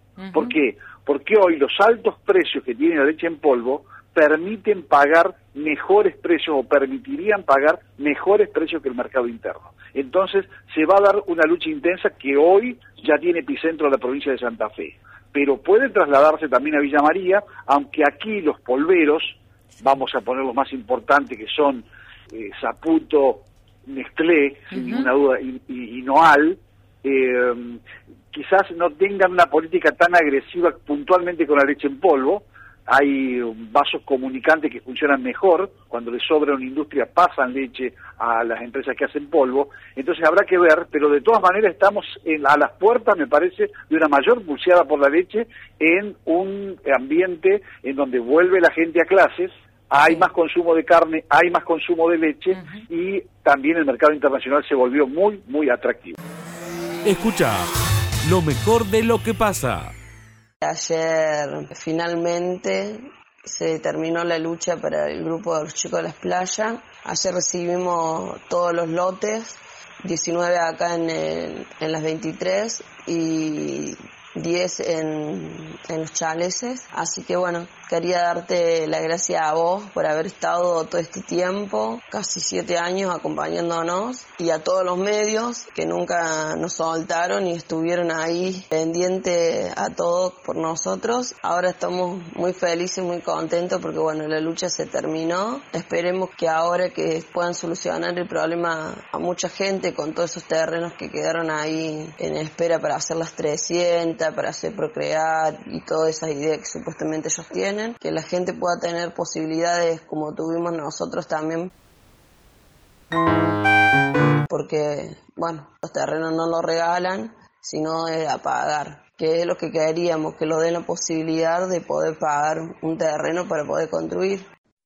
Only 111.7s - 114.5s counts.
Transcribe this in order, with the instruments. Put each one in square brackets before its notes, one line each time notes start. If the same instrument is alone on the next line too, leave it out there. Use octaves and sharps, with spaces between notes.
[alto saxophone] E3 [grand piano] C6 A#6
[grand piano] G#2
[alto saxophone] G5
[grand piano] C#3
[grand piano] A#2 D3 [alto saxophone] B4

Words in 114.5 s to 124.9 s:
porque, bueno, los terrenos no los regalan, sino es a pagar que es lo que queríamos, que lo den la posibilidad de poder pagar un terreno para poder construir.